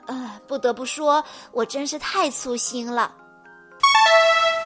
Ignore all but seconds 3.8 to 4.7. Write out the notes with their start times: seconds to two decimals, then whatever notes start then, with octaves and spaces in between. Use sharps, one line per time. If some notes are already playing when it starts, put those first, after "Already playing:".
3.83 C#6
3.95 A5
4.06 E5